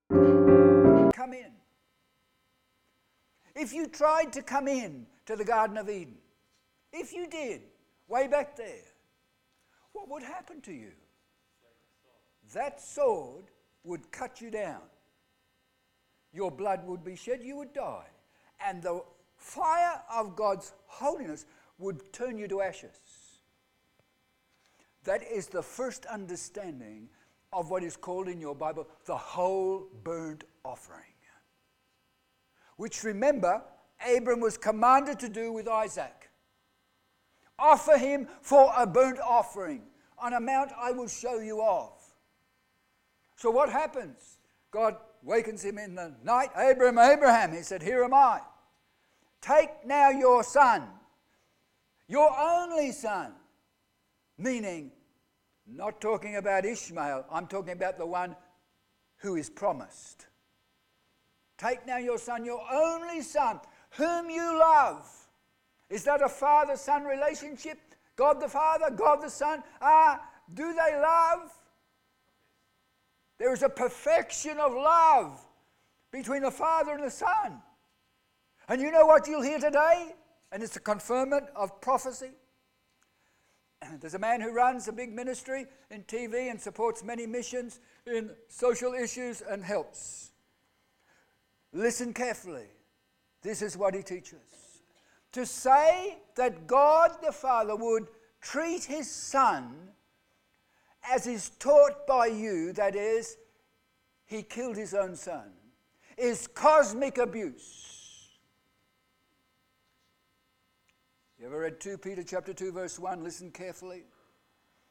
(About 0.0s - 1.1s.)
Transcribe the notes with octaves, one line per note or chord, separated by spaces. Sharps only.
G2 F3 C#4 G4
G2 F3 C#4 G4
C#3 G3 A#3 E4